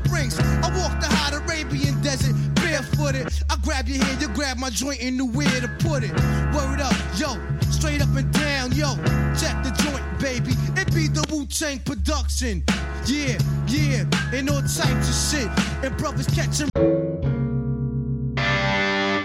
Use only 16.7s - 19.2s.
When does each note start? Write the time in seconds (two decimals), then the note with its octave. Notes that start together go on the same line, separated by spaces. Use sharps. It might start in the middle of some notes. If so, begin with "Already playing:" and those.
16.76 F2 D#3 E3 E4 A4 C#5
17.22 C2 C#3 A#3
18.38 G2 D4